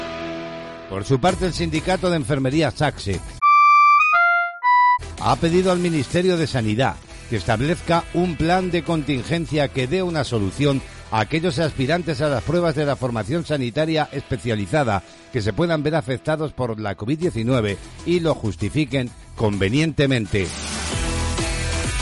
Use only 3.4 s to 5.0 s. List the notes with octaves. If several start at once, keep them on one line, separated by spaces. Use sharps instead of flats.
D6
D#6
F5
B5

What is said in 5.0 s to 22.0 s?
ha pedido al Ministerio de Sanidad que establezca un plan de contingencia que dé una solución a aquellos aspirantes a las pruebas de la formación sanitaria especializada que se puedan ver afectados por la COVID-19 y lo justifiquen convenientemente.